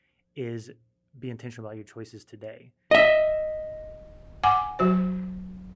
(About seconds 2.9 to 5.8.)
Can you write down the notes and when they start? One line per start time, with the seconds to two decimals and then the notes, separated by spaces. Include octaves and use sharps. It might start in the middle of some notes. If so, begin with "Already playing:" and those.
2.91 D#5 E5
4.44 F#5 G#5 D6
4.79 F#3 F#4 C5